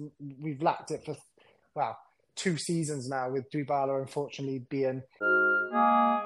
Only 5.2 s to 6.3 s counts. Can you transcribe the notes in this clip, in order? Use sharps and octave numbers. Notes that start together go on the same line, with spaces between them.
G#2 F#4 F6
G#3 A#3 G#4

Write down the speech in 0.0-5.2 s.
we've lacked it for well two seasons now with Dybala unfortunately being